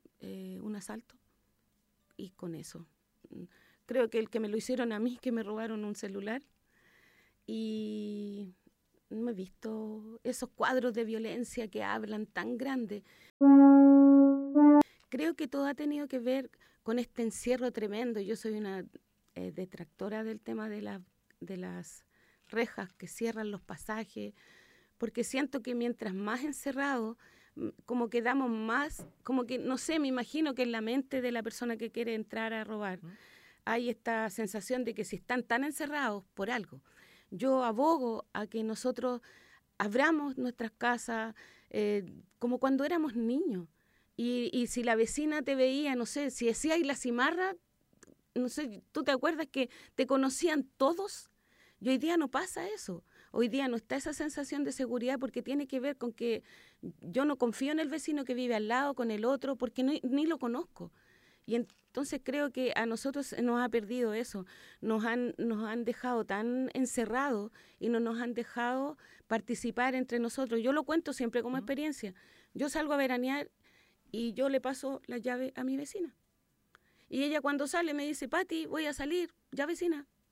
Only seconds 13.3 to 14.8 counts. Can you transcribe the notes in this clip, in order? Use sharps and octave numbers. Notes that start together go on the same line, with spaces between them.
C#4
D4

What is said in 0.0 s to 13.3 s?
eh, un asalto y con eso. Creo que el que me lo hicieron a mí, que me robaron un celular y no he visto esos cuadros de violencia que hablan tan grandes.